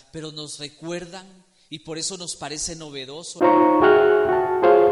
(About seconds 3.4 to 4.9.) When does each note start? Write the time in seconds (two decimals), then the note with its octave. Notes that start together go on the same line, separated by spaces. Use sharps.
3.41 D#4 F4 C5 C#5 A#5 C#6
3.82 F#4 G#4 E5 G5 F6 F#6
4.29 F#4 A5
4.62 F4 G#4 C5 C#5 F5